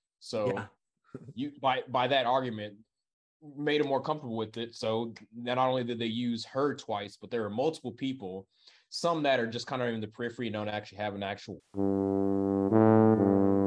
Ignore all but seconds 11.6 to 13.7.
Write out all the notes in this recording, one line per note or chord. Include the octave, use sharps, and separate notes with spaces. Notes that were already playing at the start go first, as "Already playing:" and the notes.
G2
A2
G2